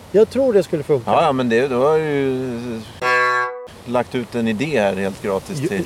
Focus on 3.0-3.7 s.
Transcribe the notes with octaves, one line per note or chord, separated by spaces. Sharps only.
B2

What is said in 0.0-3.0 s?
Jag tror det skulle funka. Ja, ja, men det, då har ju